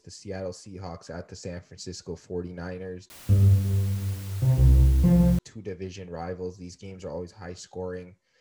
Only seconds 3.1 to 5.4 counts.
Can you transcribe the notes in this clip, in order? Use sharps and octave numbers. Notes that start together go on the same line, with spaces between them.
G2
C3
C2
F3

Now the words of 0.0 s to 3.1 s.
the Seattle Seahawks at the San Francisco 49ers,